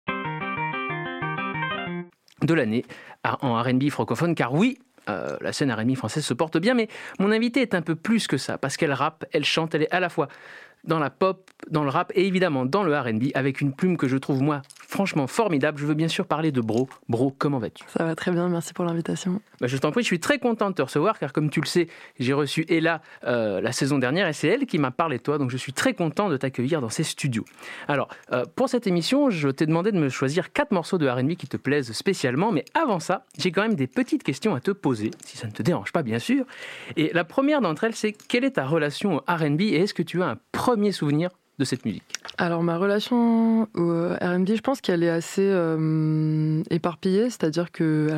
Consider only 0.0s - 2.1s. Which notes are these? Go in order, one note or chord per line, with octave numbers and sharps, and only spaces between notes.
G3 C4 C5
D#3 A#4
G3 C4 G4
D#3 A#4
C4 G4
D#3 F4
C4
D#3 G4
G3 C4 G4
D#3 A#4
C5
G3 C4 D#5 F5
F3